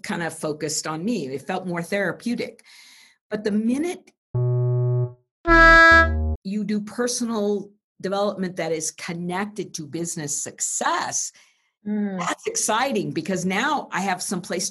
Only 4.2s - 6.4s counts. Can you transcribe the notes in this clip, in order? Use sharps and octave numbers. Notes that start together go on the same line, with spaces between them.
B2
E1 E4
D#2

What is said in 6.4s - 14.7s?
you do personal development that is connected to business success, Mm. That's exciting because now I have some place